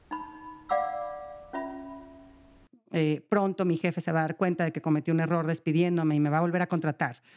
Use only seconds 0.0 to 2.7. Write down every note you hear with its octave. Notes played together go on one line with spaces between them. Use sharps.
D#4 B5
D5 F5 F#5 B5 D6 E6
C#4 F4 E5 B5